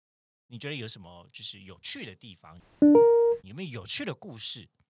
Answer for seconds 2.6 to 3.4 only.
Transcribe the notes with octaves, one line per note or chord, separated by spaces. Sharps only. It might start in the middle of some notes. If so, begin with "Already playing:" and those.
D4
A#4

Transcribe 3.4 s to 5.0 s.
有没有有趣的故事？